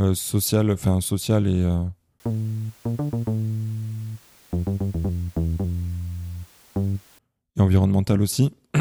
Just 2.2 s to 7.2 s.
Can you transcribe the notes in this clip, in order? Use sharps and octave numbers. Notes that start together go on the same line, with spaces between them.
A#2
A2
A#2
D3
A#2
A2
F2
G2
G2
E2
G2
F2
E2
G2
F2
G2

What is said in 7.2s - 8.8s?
et environnemental aussi.